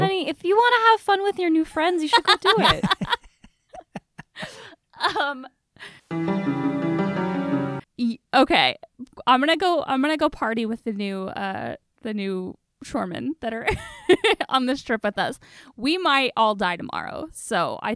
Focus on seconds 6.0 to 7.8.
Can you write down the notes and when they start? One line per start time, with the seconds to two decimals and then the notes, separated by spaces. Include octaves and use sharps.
6.11 E3
6.28 G3
6.46 C#3
6.63 C#3
6.82 E3
6.99 G3
7.16 F#3
7.35 C#4
7.52 C#3